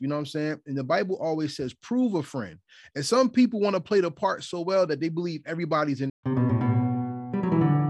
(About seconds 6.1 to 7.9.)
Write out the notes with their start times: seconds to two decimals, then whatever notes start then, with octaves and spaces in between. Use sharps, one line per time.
6.26 C3
6.37 B2
6.49 A2
6.61 B2
7.33 G3
7.43 F#3
7.52 E3
7.61 D3